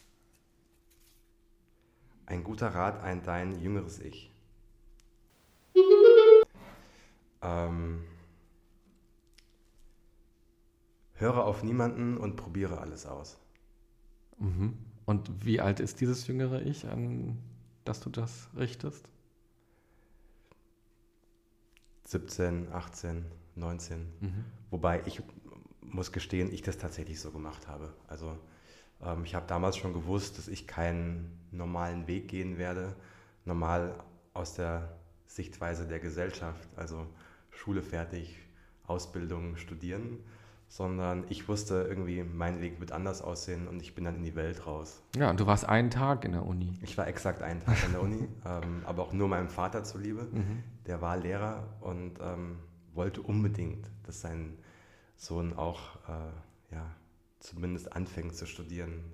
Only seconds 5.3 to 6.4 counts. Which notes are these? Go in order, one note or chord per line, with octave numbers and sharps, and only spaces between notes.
F#4
G#4
A#4
A4